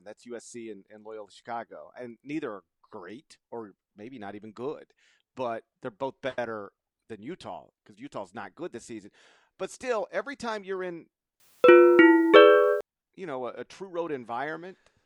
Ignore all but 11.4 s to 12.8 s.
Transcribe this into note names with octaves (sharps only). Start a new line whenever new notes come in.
F4 B4
E4
G#4 B4 D5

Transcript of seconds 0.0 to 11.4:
That's USC and, and Loyola Chicago. And neither are great or maybe not even good, but they're both better than Utah because Utah's not good this season. But still, every time you're in,